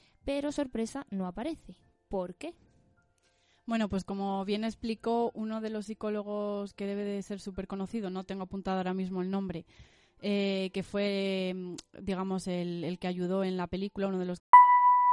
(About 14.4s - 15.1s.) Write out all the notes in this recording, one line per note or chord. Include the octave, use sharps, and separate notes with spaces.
B5